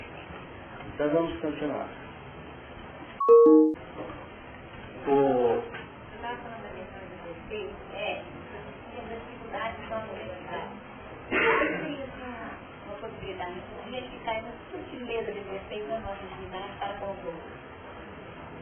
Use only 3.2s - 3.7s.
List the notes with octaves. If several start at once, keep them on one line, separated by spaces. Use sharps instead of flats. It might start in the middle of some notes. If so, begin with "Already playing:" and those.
Already playing: C#6
A#4
D#4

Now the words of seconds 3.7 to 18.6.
o... De a para.